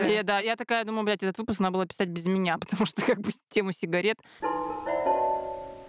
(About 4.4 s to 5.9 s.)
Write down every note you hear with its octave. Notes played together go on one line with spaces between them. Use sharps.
D#4 E4 A4 B4 G#5 C6
A#4
E4 C5 D5 E5 F#5 B5
C#4 F#4 B4 C#5 D#5 A5